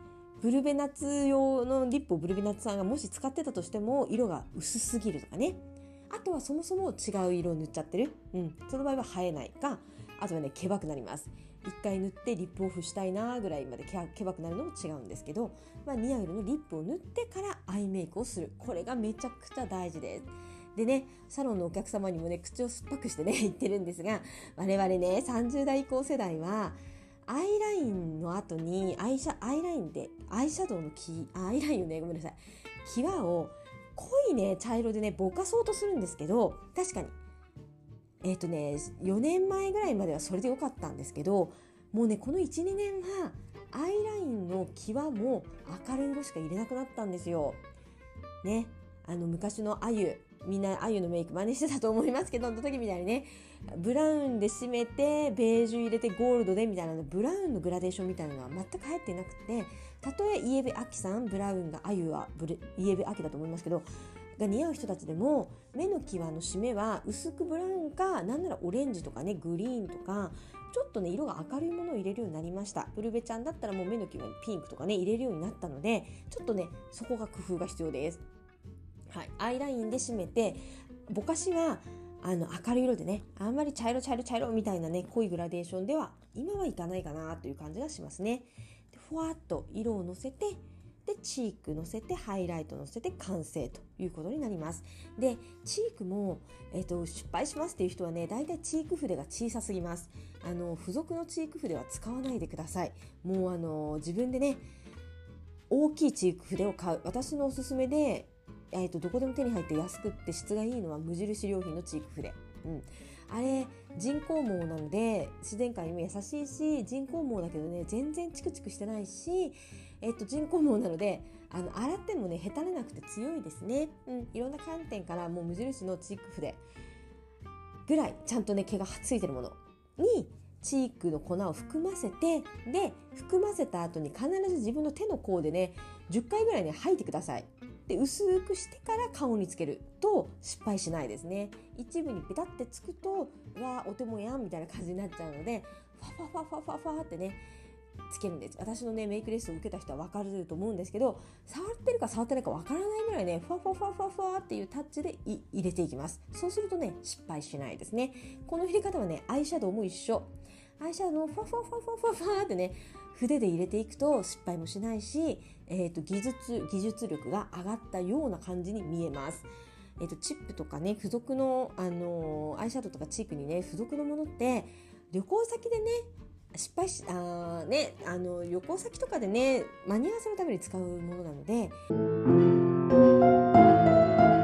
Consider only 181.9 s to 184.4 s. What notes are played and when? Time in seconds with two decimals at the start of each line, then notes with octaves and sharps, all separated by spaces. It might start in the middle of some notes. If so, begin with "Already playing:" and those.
Already playing: A2 E3 A4
182.25 C3 F3
182.90 B2 C5
183.22 F5
183.54 A2 E3 F5
183.86 E5
184.18 A2 E3 F5